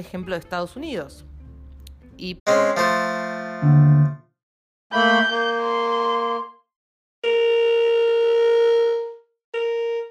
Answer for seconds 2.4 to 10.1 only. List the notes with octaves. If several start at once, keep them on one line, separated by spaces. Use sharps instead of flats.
G#3 C4 C#4
F3 A3 C5
D#2 D3
A3 A#3 B5 G6
A#3
C6
A#4
A#4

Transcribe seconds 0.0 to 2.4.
ejemplo de Estados Unidos. Y